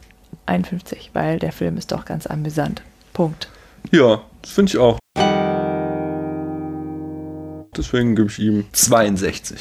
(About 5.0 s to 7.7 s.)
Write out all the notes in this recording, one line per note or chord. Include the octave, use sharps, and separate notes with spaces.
F2 D#3 G3 F#5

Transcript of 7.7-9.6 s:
Deswegen gebe ich ihm 62.